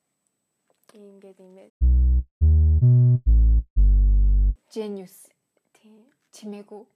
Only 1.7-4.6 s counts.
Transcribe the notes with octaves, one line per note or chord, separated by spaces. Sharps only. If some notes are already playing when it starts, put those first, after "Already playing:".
B1
D#2
B2
A1
G1